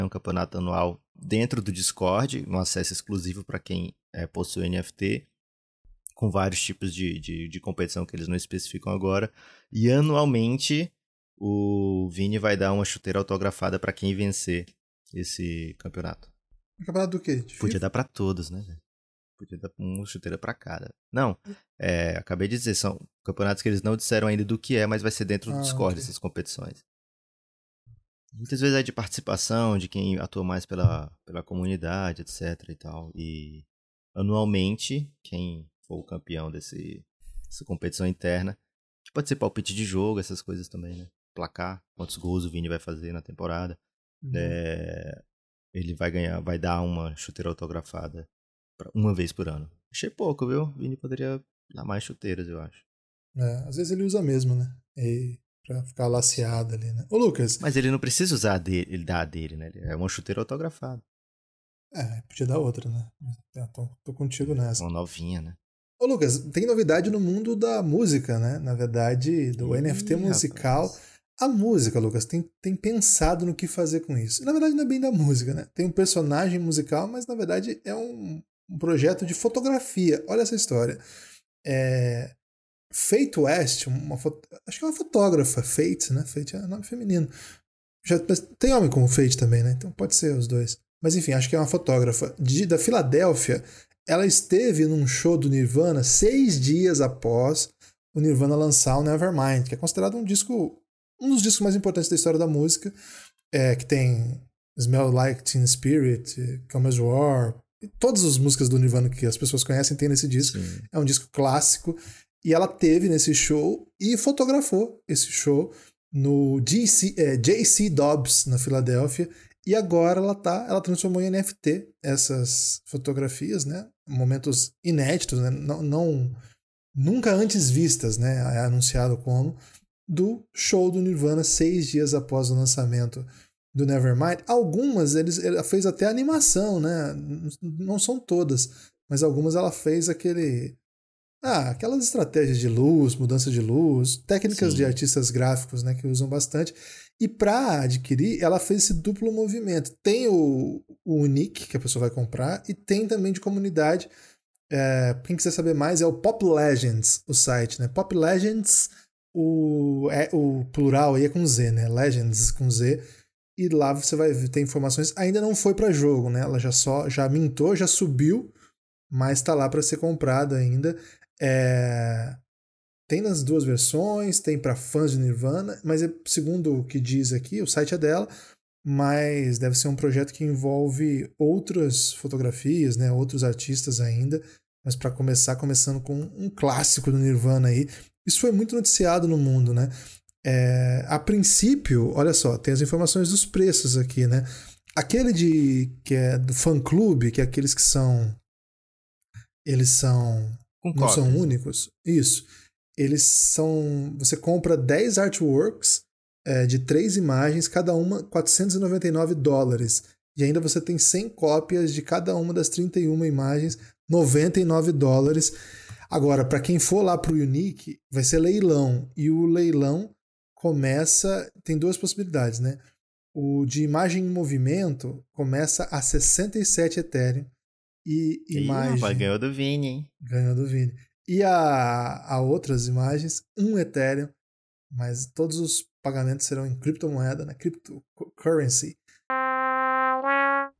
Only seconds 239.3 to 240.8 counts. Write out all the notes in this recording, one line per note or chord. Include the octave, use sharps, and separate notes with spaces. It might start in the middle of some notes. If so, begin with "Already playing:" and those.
Already playing: C4
C#4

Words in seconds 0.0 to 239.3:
Um campeonato anual dentro do Discord, um acesso exclusivo para quem é, possui NFT, com vários tipos de, de, de competição que eles não especificam agora. E anualmente o Vini vai dar uma chuteira autografada para quem vencer esse campeonato. Campeonato do quê? Podia dar para todos, né? Podia dar uma chuteira para cada. Não, é, acabei de dizer, são campeonatos que eles não disseram ainda do que é, mas vai ser dentro do ah, Discord okay. essas competições. Muitas vezes é de participação, de quem atua mais pela, pela comunidade, etc e tal. E anualmente, quem for o campeão desse, dessa competição interna, que pode ser palpite de jogo, essas coisas também, né? Placar, quantos gols o Vini vai fazer na temporada. Uhum. É, ele vai ganhar, vai dar uma chuteira autografada uma vez por ano. Achei pouco, viu? Vini poderia dar mais chuteiras, eu acho. É, às vezes ele usa mesmo, né? E pra ficar laceado ali, né? Ô, Lucas. Mas ele não precisa usar a dele, ele dá a dele, né? É uma chuteira autografada. É, podia dar outra, né? É, tô, tô contigo nessa. Uma novinha, né? Ô, Lucas, tem novidade no mundo da música, né? Na verdade, do Ih, NFT musical. Rapaz. A música, Lucas, tem, tem pensado no que fazer com isso. Na verdade, não é bem da música, né? Tem um personagem musical, mas na verdade é um, um projeto de fotografia. Olha essa história. É, Fate West, uma acho que é uma fotógrafa, Fate, né? Fate é nome feminino. Já, tem homem como Fate também, né? Então pode ser os dois. Mas enfim, acho que é uma fotógrafa de, da Filadélfia. Ela esteve num show do Nirvana seis dias após o Nirvana lançar o Nevermind, que é considerado um disco, um dos discos mais importantes da história da música, é, que tem Smell Like Teen Spirit, Come As War, todas as músicas do Nirvana que as pessoas conhecem tem nesse disco. Sim. É um disco clássico. E ela teve nesse show e fotografou esse show no GC, é, JC Dobbs, na Filadélfia. E agora ela tá, ela transformou em NFT essas fotografias, né? Momentos inéditos, né? Não, não nunca antes vistas, né? É anunciado como do show do Nirvana seis dias após o lançamento do Nevermind. Algumas eles, ela fez até animação, né? Não são todas, mas algumas ela fez aquele. Ah, aquelas estratégias de luz, mudança de luz, técnicas Sim. de artistas gráficos, né, que usam bastante. E para adquirir, ela fez esse duplo movimento. Tem o, o Unique, que a pessoa vai comprar, e tem também de comunidade. É, quem quiser saber mais é o Pop Legends, o site, né? Pop Legends, o, é, o plural aí é com Z, né? Legends com Z. E lá você vai ter informações. Ainda não foi para jogo, né? Ela já só já mintou, já subiu, mas está lá para ser comprado ainda. É... Tem nas duas versões, tem para fãs de Nirvana, mas é, segundo o que diz aqui, o site é dela, mas deve ser um projeto que envolve outras fotografias, né, outros artistas ainda, mas para começar, começando com um clássico do Nirvana aí. Isso foi muito noticiado no mundo, né? É, a princípio, olha só, tem as informações dos preços aqui, né? Aquele de que é do fã clube, que é aqueles que são eles são com não cópias. são únicos. Isso. Eles são. Você compra 10 artworks é, de três imagens, cada uma 499 dólares. E ainda você tem 100 cópias de cada uma das 31 imagens, 99 dólares. Agora, para quem for lá para o Unique, vai ser leilão. E o leilão começa. Tem duas possibilidades, né? O de imagem em movimento começa a 67 Ethereum e imagem. Ih, ganhou do Vini, hein? Ganhou do Vini. E a, a outras imagens, um Ethereum, mas todos os pagamentos serão em criptomoeda, né? Cryptocurrency.